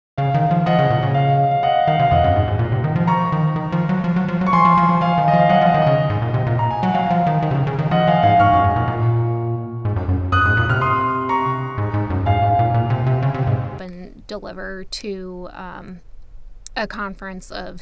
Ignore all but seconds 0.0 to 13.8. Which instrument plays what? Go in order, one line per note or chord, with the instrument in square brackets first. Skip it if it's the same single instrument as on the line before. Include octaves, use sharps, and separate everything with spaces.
[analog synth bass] C#3 [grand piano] F5
[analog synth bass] D#3
F3
[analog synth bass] F3 [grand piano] D#5 F#5
[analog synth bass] C#3
A#2
C#3
[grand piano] F5
F5
D#5 F#5
[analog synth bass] D#3 [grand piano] F5
[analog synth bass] C3 [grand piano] F5
[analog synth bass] F2 [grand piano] D#5 F#5
[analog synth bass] F#2
G#2
G#2
A#2
C3
D#3
F3
[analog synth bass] F3 [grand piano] A#5 C#6
[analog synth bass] D#3
D#3
F3
F#3
F3
F#3
F3
F#3
[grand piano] C#6
[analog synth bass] F3 [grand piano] G#5 C6
[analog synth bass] F3
F3
F3
[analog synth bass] F3 [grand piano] F5 G#5
[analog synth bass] D#3
[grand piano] D#5
[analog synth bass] F3
[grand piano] F5
[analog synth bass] F#3 [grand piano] D#5 F#5
[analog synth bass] F3
[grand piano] D#5
[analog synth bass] D#3
[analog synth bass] C#3 [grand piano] D#5
[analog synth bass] G#2
A#2
C3
A#2
[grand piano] A#5
G#5
[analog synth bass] F#3 [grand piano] F#5
[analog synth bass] F#3 [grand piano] F5
[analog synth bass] F3
D#3
D#3
C3
C#3
C#3
D#3
[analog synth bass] F3 [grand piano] D#5 F#5
[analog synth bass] F3 [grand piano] F5 G#5
[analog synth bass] G#2 [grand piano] F5 G#5
[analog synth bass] G#2 [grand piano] C#6 F6
[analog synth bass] F#2
G#2
A#2
A#2
G#2
F#2
F#2
[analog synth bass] F#2 [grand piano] D#6 F#6
[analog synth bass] G#2
A#2
[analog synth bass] C3 [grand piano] F6
[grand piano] C6 D#6
A#5 C#6
[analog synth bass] G#2
G#2
F#2
[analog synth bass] G#2 [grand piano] F5 G#5
[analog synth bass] G#2
A#2
A#2
C3
C3
C#3
C3
G#2